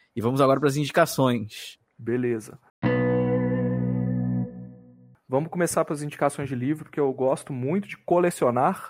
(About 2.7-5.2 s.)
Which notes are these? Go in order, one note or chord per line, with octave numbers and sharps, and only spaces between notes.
B1 B3